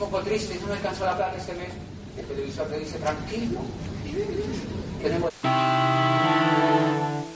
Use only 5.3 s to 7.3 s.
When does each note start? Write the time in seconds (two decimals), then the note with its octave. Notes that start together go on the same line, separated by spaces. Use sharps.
5.45 C3 D#4 E4 G5
6.21 D3 E3 A4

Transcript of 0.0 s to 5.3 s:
poco triste, no me alcanzó la plata este mes. El televisor le dice, tranquilo, tenemos